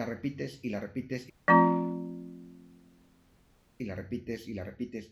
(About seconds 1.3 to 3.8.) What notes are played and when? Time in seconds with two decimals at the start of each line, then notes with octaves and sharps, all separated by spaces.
1.48 F3 A3 C4 F4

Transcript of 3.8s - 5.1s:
y la repites y la repites